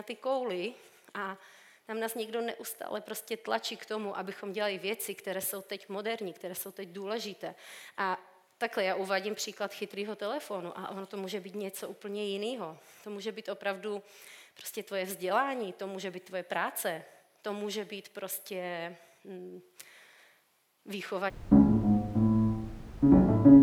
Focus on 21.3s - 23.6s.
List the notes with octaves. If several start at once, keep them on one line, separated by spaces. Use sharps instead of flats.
C#2 C#3
A2
G#2
A2
C#3
B1 B2
A2 A3
C#3 C#4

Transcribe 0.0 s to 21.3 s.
ty kouli a tam nás někdo neustále prostě tlačí k tomu, abychom dělali věci, které jsou teď moderní, které jsou teď důležité. A takhle já uvádím příklad chytrého telefonu a ono to může být něco úplně jiného. To může být opravdu prostě tvoje vzdělání, to může být tvoje práce, to může být prostě hm, výchova